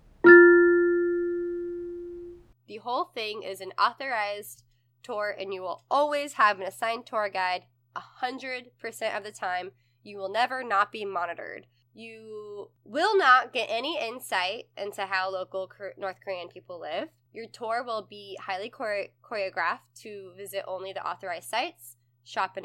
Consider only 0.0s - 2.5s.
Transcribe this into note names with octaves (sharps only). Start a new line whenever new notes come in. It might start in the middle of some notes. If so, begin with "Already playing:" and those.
F4 F6 A6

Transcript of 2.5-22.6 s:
The whole thing is an authorized tour, and you will always have an assigned tour guide 100% of the time. You will never not be monitored. You will not get any insight into how local North Korean people live. Your tour will be highly chore- choreographed to visit only the authorized sites, shop in